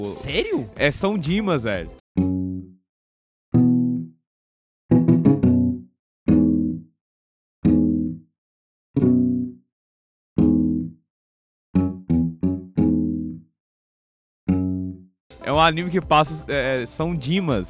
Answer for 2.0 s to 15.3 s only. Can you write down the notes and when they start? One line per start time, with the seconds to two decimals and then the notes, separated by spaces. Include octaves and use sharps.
2.17 F#2
3.54 B2 E3
4.91 B2 E3
5.08 B2 E3
5.25 G#2 C#3
5.43 F#2 B2
6.28 E2 G#2
7.65 E2 G#2
8.96 C#3
9.02 F#2 B2
10.38 E2 G#2
11.75 F#2
12.10 E2
12.43 F#2
12.77 E2 G#2
14.48 F#2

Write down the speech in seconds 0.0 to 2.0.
Sério? É São Dimas, velho.